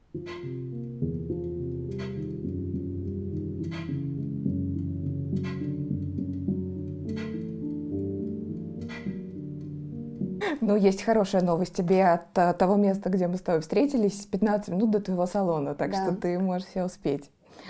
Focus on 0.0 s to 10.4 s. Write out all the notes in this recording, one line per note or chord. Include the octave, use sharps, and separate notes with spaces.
F3
C3
A#3
E2
F3
C3
G3
D#3
F#2
F#2
G3
D#3
E3
C#3
G#3
F#2
E3
C#3
F#3
D3
F#2
F#2
F#3
D3
A3
E3
D4
G2
A3
E3
A#3
F#3
D3
D3
A#3
F#3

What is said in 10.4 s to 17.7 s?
Ну, есть хорошая новость тебе от, от того места, где мы с тобой встретились, 15 минут до твоего салона, так да. что ты можешь все успеть.